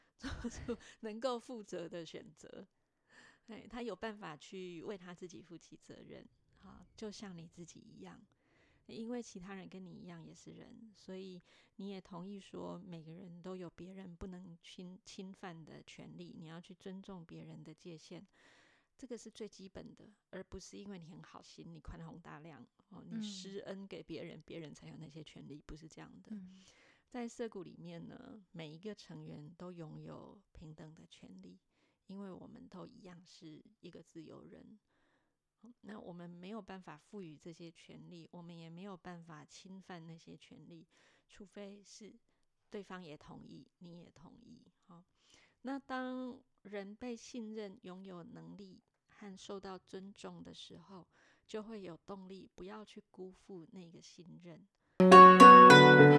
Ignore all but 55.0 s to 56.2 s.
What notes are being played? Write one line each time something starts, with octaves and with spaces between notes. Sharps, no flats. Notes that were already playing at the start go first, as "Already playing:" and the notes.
Already playing: F#3
F#4 C#5
B3 C#5
D3 B4
D3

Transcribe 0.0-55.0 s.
做出能够负责的选择。哎，他有办法去为他自己负起责任，好，就像你自己一样。因为其他人跟你一样也是人，所以你也同意说每个人都有别人不能侵侵犯的权利，你要去尊重别人的界限，这个是最基本的，而不是因为你很好心，你宽宏大量哦，你嗯施恩给别人，别人才有那些权利，不是这样的。嗯在社谷里面呢，每一个成员都拥有平等的权利，因为我们都一样是一个自由人。那我们没有办法赋予这些权利，我们也没有办法侵犯那些权利，除非是对方也同意，你也同意。好，那当人被信任、拥有能力和受到尊重的时候，就会有动力，不要去辜负那个信任，